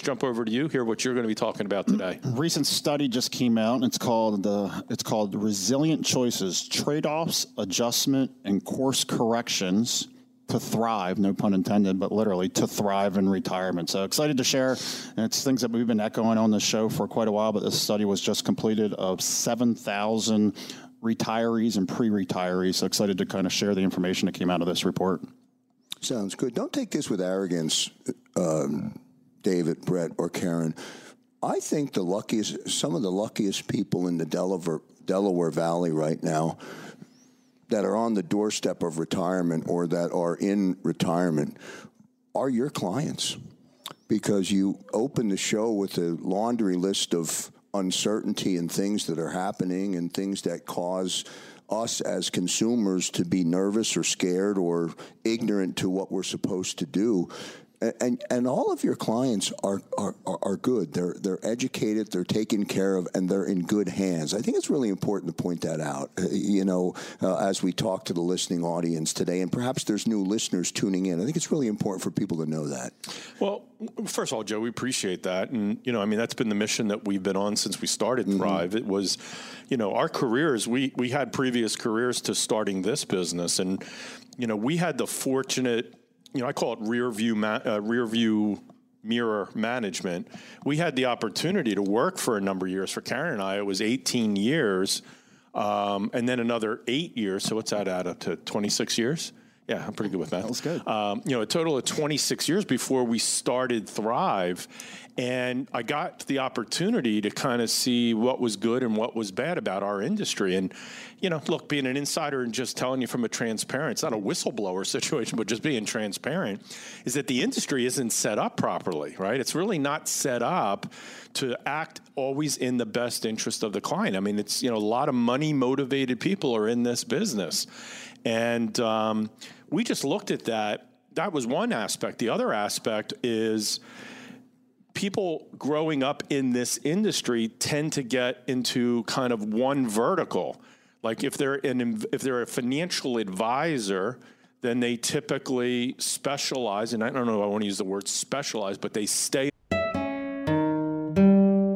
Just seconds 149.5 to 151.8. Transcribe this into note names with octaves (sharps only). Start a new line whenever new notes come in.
E5
C#4
D#3
G3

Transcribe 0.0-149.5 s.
jump over to you. Hear what you're going to be talking about today. Mm-hmm. Recent study just came out. And it's called the it's called Resilient Choices: Trade Offs, Adjustment, and Course Corrections to thrive, no pun intended, but literally to thrive in retirement. So excited to share. And it's things that we've been echoing on the show for quite a while, but this study was just completed of 7,000 retirees and pre-retirees. So excited to kind of share the information that came out of this report. Sounds good. Don't take this with arrogance, um, David, Brett, or Karen. I think the luckiest, some of the luckiest people in the Delaware, Delaware Valley right now that are on the doorstep of retirement or that are in retirement are your clients. Because you open the show with a laundry list of uncertainty and things that are happening and things that cause us as consumers to be nervous or scared or ignorant to what we're supposed to do and and all of your clients are, are are good. They're they're educated. They're taken care of, and they're in good hands. I think it's really important to point that out. Uh, you know, uh, as we talk to the listening audience today, and perhaps there's new listeners tuning in. I think it's really important for people to know that. Well, first of all, Joe, we appreciate that, and you know, I mean, that's been the mission that we've been on since we started mm-hmm. Thrive. Mm-hmm. It was, you know, our careers. We we had previous careers to starting this business, and you know, we had the fortunate you know, I call it rear view, ma- uh, rear view mirror management. We had the opportunity to work for a number of years. For Karen and I, it was 18 years, um, and then another eight years. So what's that add up to? 26 years? Yeah, I'm pretty good with. That was good. Um, you know, a total of 26 years before we started Thrive. And I got the opportunity to kind of see what was good and what was bad about our industry. And, you know, look, being an insider and just telling you from a transparent, it's not a whistleblower situation, but just being transparent, is that the industry isn't set up properly, right? It's really not set up to act always in the best interest of the client. I mean, it's, you know, a lot of money motivated people are in this business. And um, we just looked at that. That was one aspect. The other aspect is people growing up in this industry tend to get into kind of one vertical. Like if they're an if they're a financial advisor, then they typically specialize, and I don't know if I want to use the word specialize, but they stay